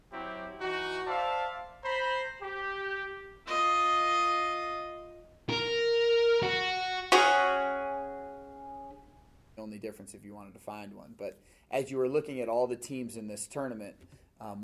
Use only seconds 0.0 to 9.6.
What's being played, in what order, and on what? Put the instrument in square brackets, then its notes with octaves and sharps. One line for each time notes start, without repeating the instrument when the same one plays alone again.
[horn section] F#3 C4 E4 G4
E3 D#4 F#4
C5 D5 E5 F5 A5
C5 A#5 B5
G4
[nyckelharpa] F4 D#5
[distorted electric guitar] A#4
F#4
[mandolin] C#4 G#4 [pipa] F#4